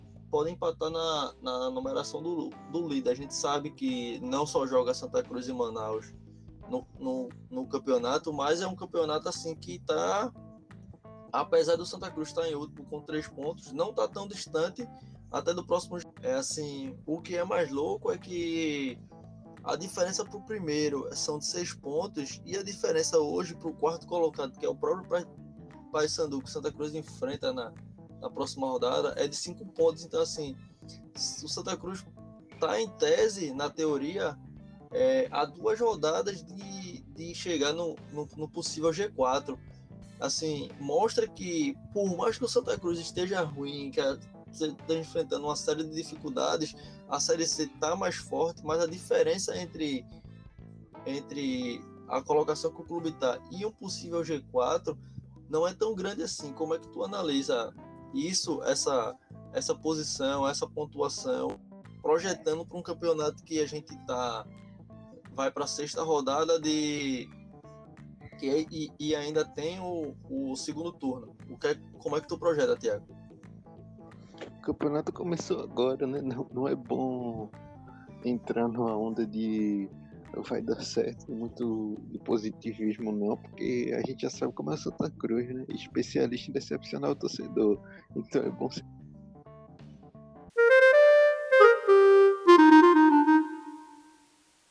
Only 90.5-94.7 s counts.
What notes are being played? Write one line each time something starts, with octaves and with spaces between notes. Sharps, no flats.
A#4
C5
C5
D5
C5
G#4
A#4
G4
F4
D#4
D#4
F4
D#4
D4
D#4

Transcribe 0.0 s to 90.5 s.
podem empatar na, na numeração do, do líder. A gente sabe que não só joga Santa Cruz e Manaus no, no, no campeonato, mas é um campeonato assim que está, apesar do Santa Cruz estar tá em último com três pontos, não está tão distante até do próximo. É assim, o que é mais louco é que a diferença para o primeiro são de seis pontos e a diferença hoje para o quarto colocado, que é o próprio Paysandu que Santa Cruz enfrenta na, na próxima rodada é de cinco pontos. Então, assim, o Santa Cruz está em tese, na teoria, é, a duas rodadas de, de chegar no, no, no, possível G4. Assim, mostra que, por mais que o Santa Cruz esteja ruim, que esteja enfrentando uma série de dificuldades, a Série C está mais forte, mas a diferença entre, entre a colocação que o clube está e um possível G4 não é tão grande assim. Como é que tu analisa isso, essa, essa posição, essa pontuação, projetando para um campeonato que a gente tá vai para a sexta rodada de que é, e, e, ainda tem o, o segundo turno. O que é, como é que tu projeta, Tiago? O campeonato começou agora, né? Não, não é bom entrar numa onda de vai dar certo, muito de positivismo não, porque a gente já sabe como é a Santa Cruz, né? Especialista em decepcionar o torcedor. Então é bom ser.